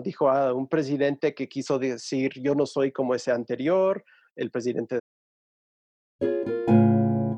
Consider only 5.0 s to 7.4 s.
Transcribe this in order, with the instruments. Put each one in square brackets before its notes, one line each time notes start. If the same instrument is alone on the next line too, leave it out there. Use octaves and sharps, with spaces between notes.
[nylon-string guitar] F4 G#4 C#5
F4 A#4
A2 C#3 F4 B4 F5 G#5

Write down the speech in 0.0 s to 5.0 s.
dijo, a un presidente que quiso decir, yo no soy como ese anterior, el presidente